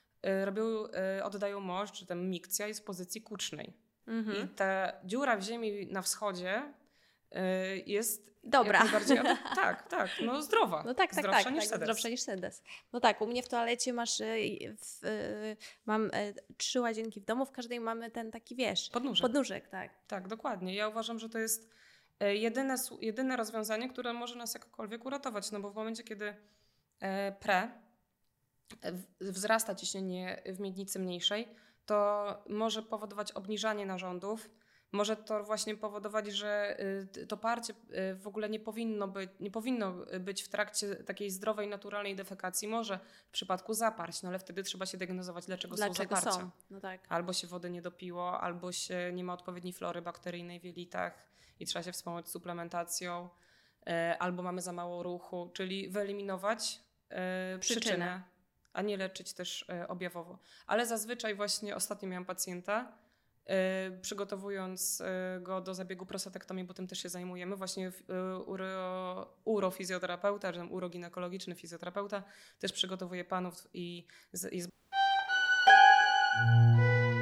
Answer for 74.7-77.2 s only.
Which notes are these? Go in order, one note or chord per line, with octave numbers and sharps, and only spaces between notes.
G5
F#6
G5 G#5
A#2
B4